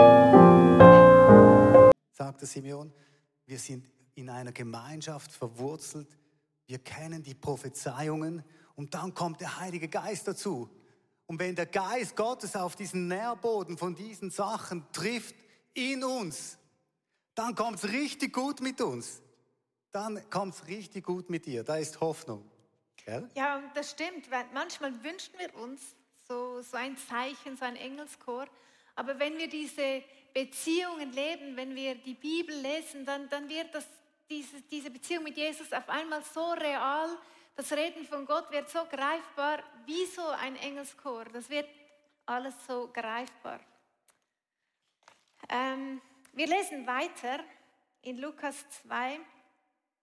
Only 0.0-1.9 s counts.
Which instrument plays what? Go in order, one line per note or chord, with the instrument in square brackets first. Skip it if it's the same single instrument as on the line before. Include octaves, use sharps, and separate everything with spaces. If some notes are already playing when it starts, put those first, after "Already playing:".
Already playing: [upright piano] A#2 F3 C4 [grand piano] D5 G#5
[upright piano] F3 C4 G4
[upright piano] A#1 [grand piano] C5
[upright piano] A#2 G#3 D4
[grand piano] C5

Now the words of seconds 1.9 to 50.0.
sagte Simeon. Wir sind in einer Gemeinschaft verwurzelt. Wir kennen die Prophezeiungen und dann kommt der Heilige Geist dazu. Und wenn der Geist Gottes auf diesen Nährboden von diesen Sachen trifft in uns, dann kommt's richtig gut mit uns. Dann kommt's richtig gut mit dir. Da ist Hoffnung. Gell? Ja, das stimmt. Weil manchmal wünschen wir uns so, so ein Zeichen, so ein Engelschor. Aber wenn wir diese Beziehungen leben, wenn wir die Bibel lesen, dann, dann wird das, diese, diese Beziehung mit Jesus auf einmal so real. Das Reden von Gott wird so greifbar wie so ein Engelschor. Das wird alles so greifbar. Ähm, wir lesen weiter in Lukas 2.